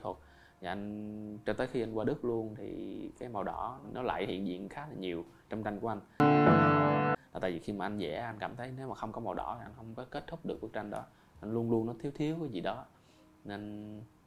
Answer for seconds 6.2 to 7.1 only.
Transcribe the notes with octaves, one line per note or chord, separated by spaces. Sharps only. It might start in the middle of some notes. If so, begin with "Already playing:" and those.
Already playing: A#2 D3 A3 C4
G2 E3 A3 D4